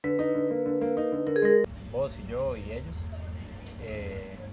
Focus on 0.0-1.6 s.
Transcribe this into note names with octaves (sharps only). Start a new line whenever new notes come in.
D3 B4
D#4
D3
A#3
D3
A#3
D#4
D3
D3 A#4
G#4
G#3 A#4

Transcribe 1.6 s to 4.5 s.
vos y yo y ellos, eh,